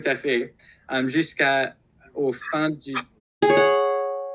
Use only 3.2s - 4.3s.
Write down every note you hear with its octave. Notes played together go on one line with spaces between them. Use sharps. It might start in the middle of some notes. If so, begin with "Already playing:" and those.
G#4
C#5
F#5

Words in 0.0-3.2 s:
à fait um, jusqu'à au fin du